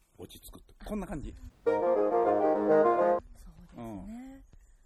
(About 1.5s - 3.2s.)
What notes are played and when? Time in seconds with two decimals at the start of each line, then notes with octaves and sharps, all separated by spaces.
1.67 G#2 A#4
1.81 F3 A#3
1.96 G#2 G#4
2.11 F3 A#3
2.25 G#2 F4
2.40 D#3 G#3 G4
2.55 G#2
2.69 D#3 G#3
2.83 A#2 F4
2.98 F3 G#3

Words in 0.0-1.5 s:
落ち着くって。こんな感じ。